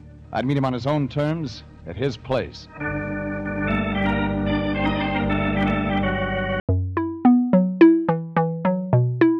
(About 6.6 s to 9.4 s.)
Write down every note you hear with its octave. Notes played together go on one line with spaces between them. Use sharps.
F#2
E4
B3
F#3
E4
E3
E3
F#3
B2
E4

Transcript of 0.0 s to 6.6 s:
I'd meet him on his own terms at his place.